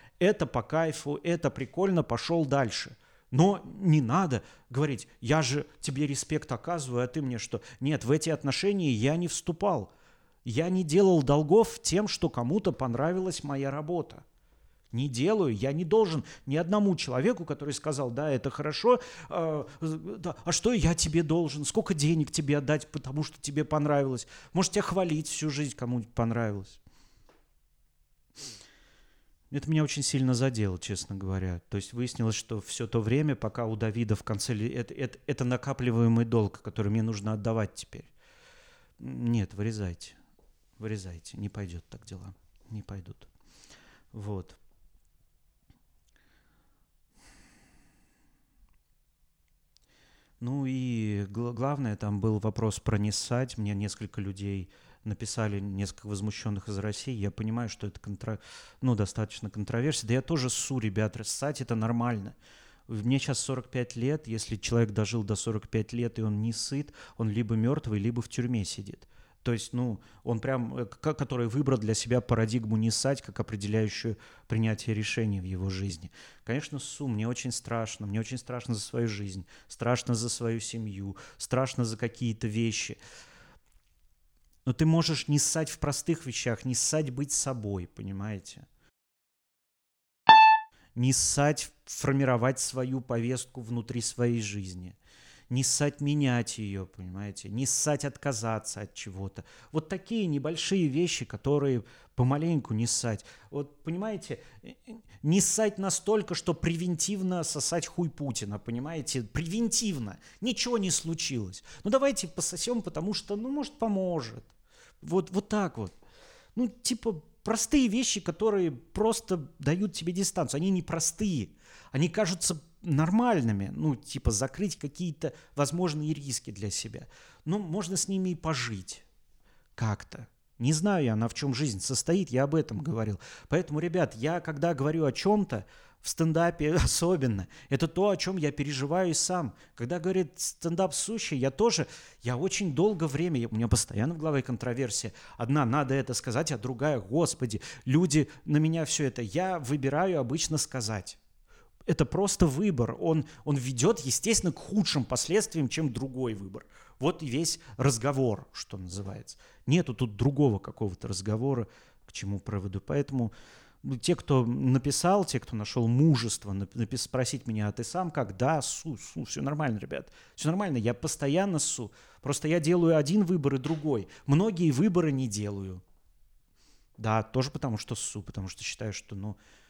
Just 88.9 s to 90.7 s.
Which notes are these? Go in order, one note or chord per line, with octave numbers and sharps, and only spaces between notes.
A5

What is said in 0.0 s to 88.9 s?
это по кайфу, это прикольно, пошел дальше– но не надо говорить, я же тебе респект оказываю, а ты мне что? Нет, в эти отношения я не вступал. Я не делал долгов тем, что кому-то понравилась моя работа. Не делаю, я не должен ни одному человеку, который сказал, да, это хорошо, э, да, а что я тебе должен, сколько денег тебе отдать, потому что тебе понравилось. Может, тебя хвалить всю жизнь кому-нибудь понравилось. Это меня очень сильно задело, честно говоря. То есть выяснилось, что все то время, пока у Давида в конце... Это, это, это накапливаемый долг, который мне нужно отдавать теперь. Нет, вырезайте. Вырезайте. Не пойдет так дела. Не пойдут. Вот. Ну и главное, там был вопрос про Ниссать. Мне несколько людей написали, несколько возмущенных из России. Я понимаю, что это контра... ну, достаточно контроверсия. Да я тоже ссу, ребят, ссать это нормально. Мне сейчас 45 лет, если человек дожил до 45 лет и он не сыт, он либо мертвый, либо в тюрьме сидит. То есть, ну, он прям, э, который выбрал для себя парадигму не ссать, как определяющую принятие решений в его жизни. Конечно, су, мне очень страшно, мне очень страшно за свою жизнь, страшно за свою семью, страшно за какие-то вещи. Но ты можешь не ссать в простых вещах, не ссать быть собой, понимаете?